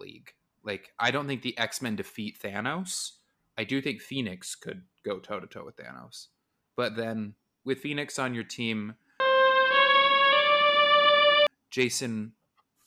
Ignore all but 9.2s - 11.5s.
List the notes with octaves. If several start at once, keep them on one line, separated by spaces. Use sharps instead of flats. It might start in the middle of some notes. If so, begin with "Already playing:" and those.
Already playing: C5
C#5
D5